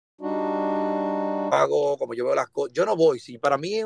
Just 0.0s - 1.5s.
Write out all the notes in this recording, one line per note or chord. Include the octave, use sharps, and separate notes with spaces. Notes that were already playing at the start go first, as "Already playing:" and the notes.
G3 D4 D#4 F#4